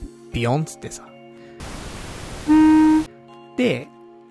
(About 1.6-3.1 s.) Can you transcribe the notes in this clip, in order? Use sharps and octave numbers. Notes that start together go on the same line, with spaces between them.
D#4